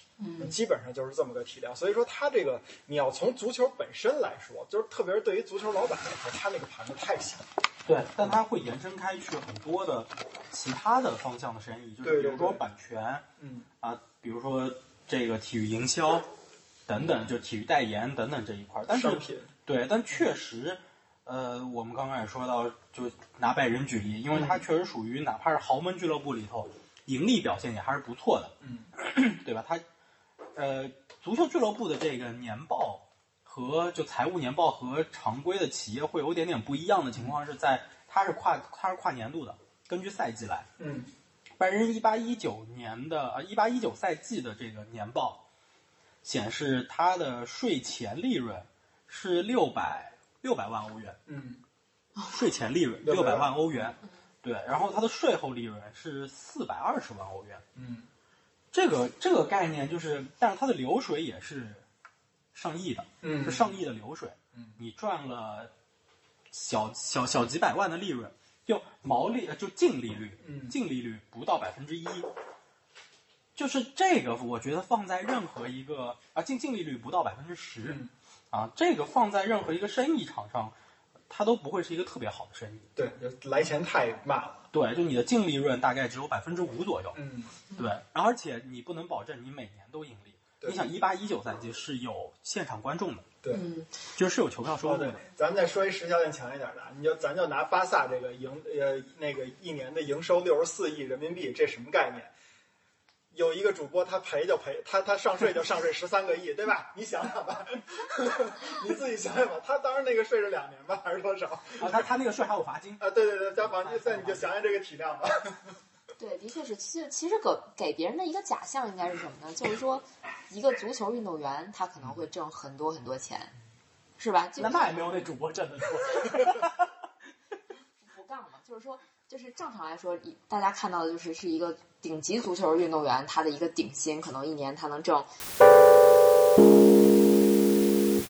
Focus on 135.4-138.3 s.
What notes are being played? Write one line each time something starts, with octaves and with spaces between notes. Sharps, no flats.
G#4 A4 B4 C5 D5 G5
G#3 C#4 F4 G#4 A#4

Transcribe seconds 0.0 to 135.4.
嗯，基本上就是这么个体量，所以说它这个你要从足球本身来说，就是特别是对于足球老板来说，他那个盘子太小。对，但它会延伸开去很多的其他的方向的生意，就是比如说版权，嗯啊，比如说这个体育营销等等，就体育代言等等这一块儿。但是商品，对，但确实，呃，我们刚刚也说到，就拿拜仁举例，因为他确实属于哪怕是豪门俱乐部里头，盈利表现也还是不错的，嗯， 对吧？他，呃，足球俱乐部的这个年报和就财务年报和常规的企业会有点点不一样的情况是在，它是跨它是跨年度的，根据赛季来。嗯拜仁一八一九年的呃一八一九赛季的这个年报显示，它的税前利润是六百六百万欧元，嗯。税前利润600六百万欧元，对，然后它的税后利润是四百二十万欧元。嗯。这个这个概念就是，但是它的流水也是上亿的，嗯。是上亿的流水。嗯。你赚了小小小几百万的利润，就毛利呃就净利率，嗯。净利率不到百分之一。就是这个，我觉得放在任何一个啊净净利率不到百分之十嗯，啊，这个放在任何一个生意场上，它都不会是一个特别好的生意。对，就来钱太慢了。对，就你的净利润大概只有百分之五左右。嗯对，而且你不能保证你每年都盈利。对你想，一八一九赛季是有现场观众的，对。嗯就是有球票收哦，对入的。，咱们再说一时效性强一点的，你就咱就拿巴萨这个营呃那个一年的营收六十四亿人民币，这什么概念？有一个主播他赔就赔，他他上税就上税十三个亿，对吧？你想想吧，你自己想想吧，他当时那个税是两年吧，还是多少？啊，他他那个税还有罚金。啊，对对对，加罚金，那你就想想这个体量吧。对，的确是。其实其实给给别人的一个假象应该是什么呢？就是说，一个足球运动员他可能会挣很多很多钱，是吧？就那那也没有那主播挣得多。不杠嘛，就是说，就是正常来说，一大家看到的就是是一个顶级足球运动员，他的一个顶薪可能一年他能挣